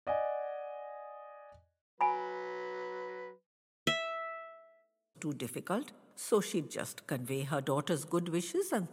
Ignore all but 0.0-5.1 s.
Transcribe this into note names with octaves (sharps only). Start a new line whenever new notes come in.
D5 D#5 F#5 G#5
F#3 B4 G#5 B5
E5